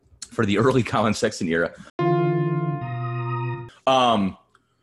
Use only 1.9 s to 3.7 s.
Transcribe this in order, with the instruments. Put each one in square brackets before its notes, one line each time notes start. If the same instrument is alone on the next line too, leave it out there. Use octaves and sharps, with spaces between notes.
[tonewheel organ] D3 E3 [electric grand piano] F4
[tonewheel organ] B2 A#5 D#6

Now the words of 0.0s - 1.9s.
for the early Collin Sexton era,